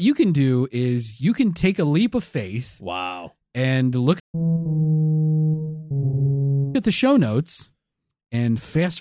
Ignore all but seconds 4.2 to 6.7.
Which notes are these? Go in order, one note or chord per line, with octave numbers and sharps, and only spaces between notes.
E3
D#3
C#3
C3
C#3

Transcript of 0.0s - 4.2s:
you can do is you can take a leap of faith Wow. and look